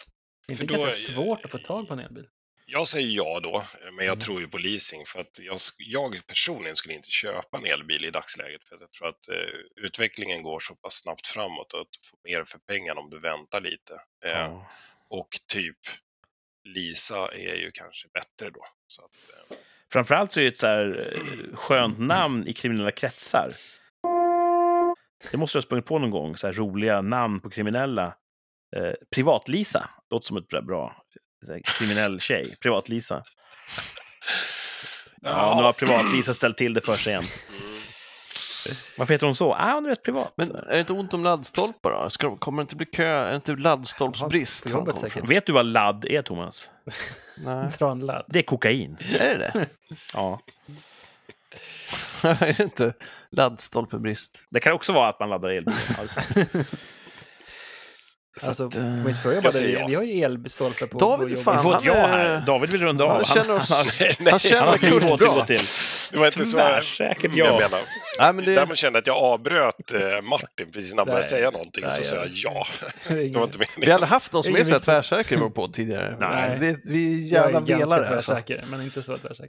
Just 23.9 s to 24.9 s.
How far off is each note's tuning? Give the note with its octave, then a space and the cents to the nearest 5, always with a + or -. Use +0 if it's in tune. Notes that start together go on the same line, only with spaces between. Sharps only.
F4 -10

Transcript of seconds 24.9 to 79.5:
Det måste du ha sprungit på någon gång, så här roliga namn på kriminella. Eh, Privat-Lisa, låter som ett bra, bra kriminell tjej. Privat-Lisa. Ja, nu har Privat-Lisa ställt till det för sig igen. Varför heter hon så? Ah, hon är rätt privat. Men är det inte ont om laddstolpar då? Ska, kommer det inte bli kö? Är det inte laddstolpsbrist? Säkert. Vet du vad ladd är, Thomas? från? Nej. Ladd. Det är kokain. Är det det? Ja. är det inte laddstolpebrist? Det kan också vara att man laddar elbil. Så Alltså, att, på mitt förra jobb, jag hade vi, vi har ju elstolpar på David, jobbet. fan, Vi får han ja här. är- David vill runda av. Han känner oss... Nej, Han Han känner Kurt bra. till. det var inte så Tvärsäkert jag ja. menar. Nej, men det... Däremot kände jag att jag avbröt eh, Martin precis när han började Nej. säga någonting och så Nej, sa jag jag- ja. Det var inte Vi meningen. har aldrig haft någon som är så här tvärsäker i vår podd tidigare. Nej. Det, vi är Jag är jävla ganska velare alltså. tvärsäker, men inte så tvärsäker.